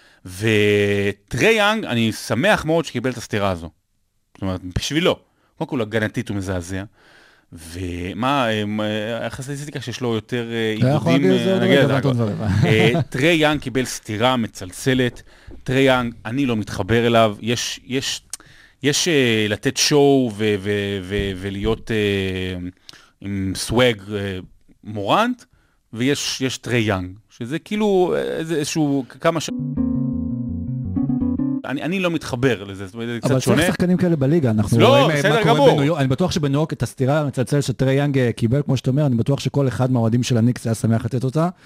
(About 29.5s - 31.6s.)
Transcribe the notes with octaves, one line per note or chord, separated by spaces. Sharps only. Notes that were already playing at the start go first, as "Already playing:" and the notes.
Already playing: B3 C#4
D3
D#2 A#3 C4
C#3
E2
B2
F2
C3
F#2
B3 C#4
C#3
B3 C#4
F2 B3 C#4
C#3 C4 D4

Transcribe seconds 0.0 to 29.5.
וטרי יאנג, אני שמח מאוד שקיבל את הסטירה הזו. זאת אומרת, בשבילו. קודם כל, הגנתית הוא מזעזע. ומה, אה, מה, איך הסטטיסטיקה שיש לו יותר אה, איבודים? את זה אה, אבל. אה, טרי יאנג קיבל סטירה מצלצלת. טרי יאנג, אני לא מתחבר אליו. יש, יש, יש אה, לתת show ולהיות אה, עם swag אה, מורנט, ויש יש טרי יאנג, שזה כאילו איזה- איזשהו, כמה ש...